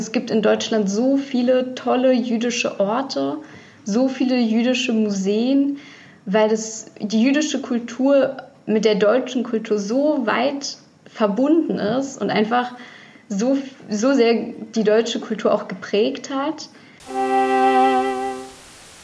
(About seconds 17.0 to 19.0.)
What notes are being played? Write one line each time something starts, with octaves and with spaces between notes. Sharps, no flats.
C4 G4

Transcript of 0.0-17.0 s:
Es gibt in Deutschland so viele tolle jüdische Orte, so viele jüdische Museen, weil das, die jüdische Kultur mit der deutschen Kultur so weit verbunden ist und einfach so, so sehr die deutsche Kultur auch geprägt hat.